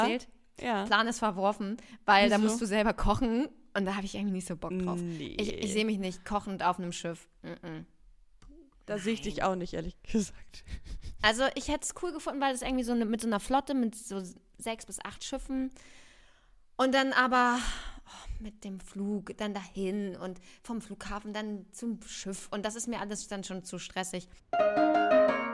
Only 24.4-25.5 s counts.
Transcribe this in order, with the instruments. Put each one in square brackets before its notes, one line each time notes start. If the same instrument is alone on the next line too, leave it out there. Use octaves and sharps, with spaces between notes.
[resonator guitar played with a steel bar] F5
G#3 D#5
D#4 F5
G#3 F5
C4 D#5
A#3 C#5